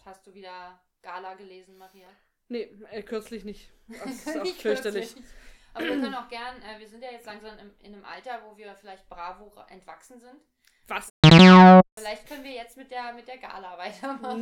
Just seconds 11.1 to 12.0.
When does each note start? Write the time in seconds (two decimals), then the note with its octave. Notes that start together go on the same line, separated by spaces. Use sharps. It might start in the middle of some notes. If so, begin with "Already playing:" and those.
11.24 D#3
11.31 E3
11.39 F#3